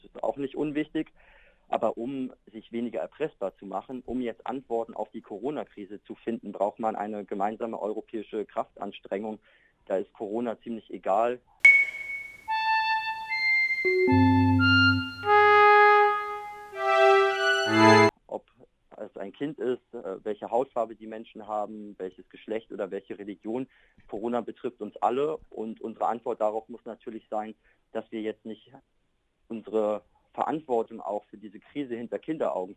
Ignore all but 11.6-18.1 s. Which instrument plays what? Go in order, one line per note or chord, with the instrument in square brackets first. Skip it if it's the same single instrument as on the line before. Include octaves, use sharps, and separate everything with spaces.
[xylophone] C#7
[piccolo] A5
C7
[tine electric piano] F#4
[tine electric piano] G2 C4 [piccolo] A5
[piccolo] F6
[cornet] G#4
[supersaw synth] G4 E5
F#6
A2 E4 G#4 A5 C7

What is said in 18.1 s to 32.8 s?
ob es ein Kind ist, äh, welche Hautfarbe die Menschen haben, welches Geschlecht oder welche Religion. Corona betrifft uns alle und unsere Antwort darauf muss natürlich sein, dass wir jetzt nicht unsere Verantwortung auch für diese Krise hinter Kinderaugen